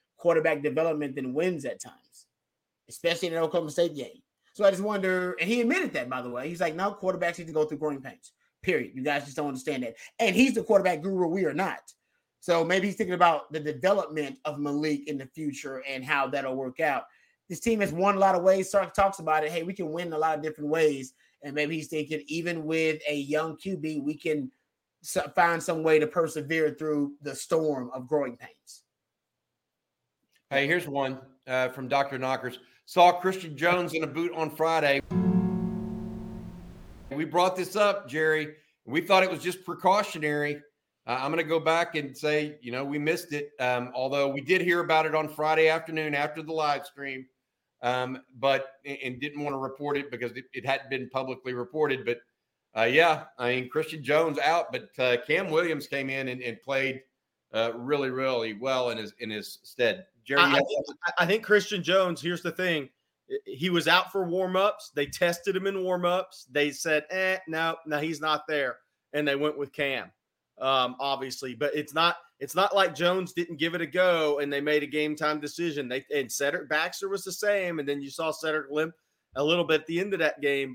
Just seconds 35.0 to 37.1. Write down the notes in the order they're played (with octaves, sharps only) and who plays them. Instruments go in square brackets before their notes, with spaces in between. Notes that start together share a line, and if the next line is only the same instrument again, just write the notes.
[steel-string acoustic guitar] A2 F3 F#3